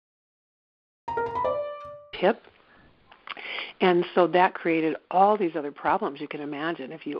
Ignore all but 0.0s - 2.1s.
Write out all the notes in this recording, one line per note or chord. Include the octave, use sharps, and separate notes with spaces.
A#5
A#4
A#5
B5
D5